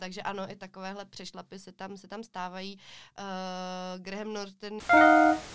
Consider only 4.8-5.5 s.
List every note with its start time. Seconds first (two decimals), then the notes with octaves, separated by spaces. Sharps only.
4.89 F5
4.93 D#4
4.97 F#5
5.01 D#5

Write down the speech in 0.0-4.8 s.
Takže ano, i takovéhle přešlapy se tam, se tam stávají. Uh, Graham Norton